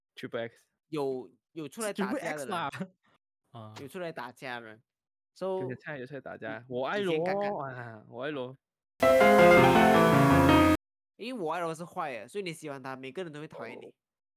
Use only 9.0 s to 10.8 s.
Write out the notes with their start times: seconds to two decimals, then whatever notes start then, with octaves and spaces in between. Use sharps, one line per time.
9.02 C4 E5
9.20 G#3 F5
9.38 F3 F5
9.51 F5
9.57 C3
9.64 G5
9.75 A3 F#5
9.94 E3
10.13 C#3
10.30 F2
10.49 D#4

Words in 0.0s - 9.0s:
Triple X，有有出来打架的啦人，。啊，有出来打架的人。些菜有菜打架，我爱罗啊，我爱罗，